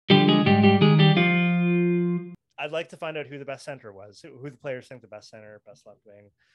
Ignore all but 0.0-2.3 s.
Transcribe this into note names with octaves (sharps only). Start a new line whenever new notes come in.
D3 F3 G3 G4
G#3 G#4
G#2 G3 G4
G3 G4
D#3 G#3 G#4
G3 G4
F3 F4